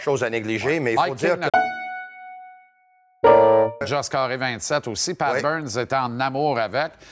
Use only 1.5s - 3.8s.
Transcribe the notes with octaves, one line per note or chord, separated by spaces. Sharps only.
F#5
A2 A#4 D5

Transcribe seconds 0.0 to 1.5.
chose à négliger, mais il faut Mike dire King a que...